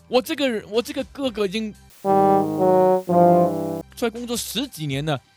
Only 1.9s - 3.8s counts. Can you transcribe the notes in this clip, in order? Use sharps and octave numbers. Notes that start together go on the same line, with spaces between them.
G#2 D#3 G3
F#3
G2 E3 F3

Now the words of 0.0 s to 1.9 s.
我这个人，我这个哥哥已经